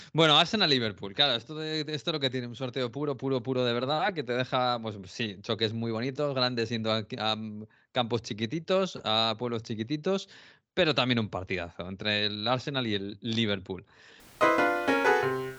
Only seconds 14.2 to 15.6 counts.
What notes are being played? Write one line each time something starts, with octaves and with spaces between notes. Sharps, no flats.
E4 B4 C5 D#5
D4 F4 B4
C#4 A#4
F#4 G#4 A4 B4
C3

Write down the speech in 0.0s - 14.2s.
Bueno, Arsenal-Liverpool. Claro, esto, de, esto es lo que tiene un sorteo puro, puro, puro de verdad, que te deja, pues sí, choques muy bonitos, grandes yendo a, campos chiquititos, a pueblos chiquititos, pero también un partidazo entre el Arsenal y el Liverpool.